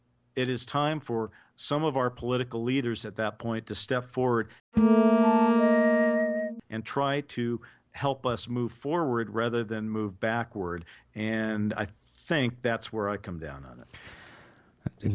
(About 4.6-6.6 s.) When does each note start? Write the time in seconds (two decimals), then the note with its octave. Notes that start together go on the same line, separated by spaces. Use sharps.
4.77 A3 A#3
5.23 A5
5.59 D#5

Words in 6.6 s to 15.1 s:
and try to help us move forward rather than move backward. And I think that's where I come down on it.